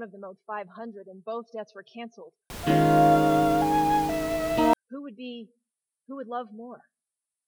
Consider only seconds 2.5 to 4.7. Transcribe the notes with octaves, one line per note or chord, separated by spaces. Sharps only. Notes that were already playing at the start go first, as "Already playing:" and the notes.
D#3 G#3 C#4 F4 F5
G#5
E5
A#3 D#4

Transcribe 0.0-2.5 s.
of them owed 500, and both debts were canceled,